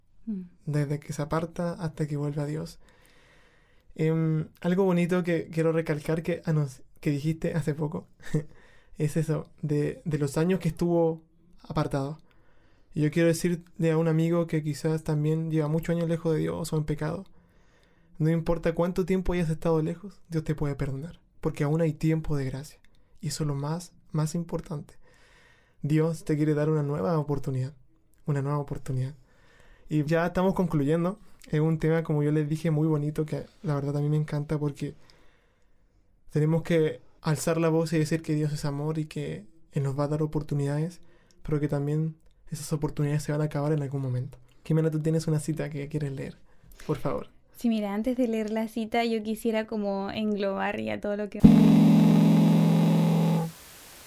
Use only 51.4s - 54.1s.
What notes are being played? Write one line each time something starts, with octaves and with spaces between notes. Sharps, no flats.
E3 G#3 A#3 C#4